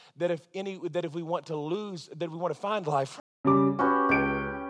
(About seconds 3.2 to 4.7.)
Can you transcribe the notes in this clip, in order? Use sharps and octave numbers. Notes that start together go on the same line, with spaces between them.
C#3 G3 D6
C#4 F#4 G4 B4
C#2 G5 D7